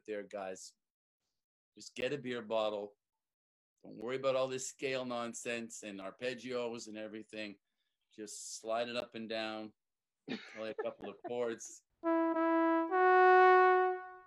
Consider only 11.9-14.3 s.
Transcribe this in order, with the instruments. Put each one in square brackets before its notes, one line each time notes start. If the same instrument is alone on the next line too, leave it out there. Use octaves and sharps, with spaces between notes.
[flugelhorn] E4
E4
F#4